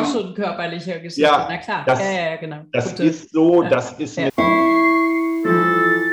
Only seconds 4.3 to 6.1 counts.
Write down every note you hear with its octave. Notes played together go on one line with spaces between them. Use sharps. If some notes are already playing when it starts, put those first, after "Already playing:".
E4 C#6 C7
E3 F3 A4 A6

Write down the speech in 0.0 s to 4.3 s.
Das ist auch schon körperliche Geschichte. Ja, Na klar. Das, ja, ja, genau. das Gute. ist so, das ist ja.